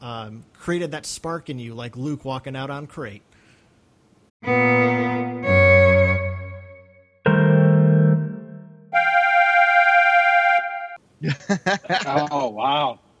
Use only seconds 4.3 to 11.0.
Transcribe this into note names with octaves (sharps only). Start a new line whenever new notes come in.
A#2 B3
F#2 C#5
D#3 G3 A3 A#4 C5
F5 G5